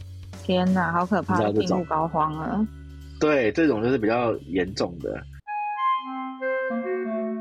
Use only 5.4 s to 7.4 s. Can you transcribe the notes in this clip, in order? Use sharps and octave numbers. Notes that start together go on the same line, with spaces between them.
G#5
C6
C4
C5
A#3
F#4
A3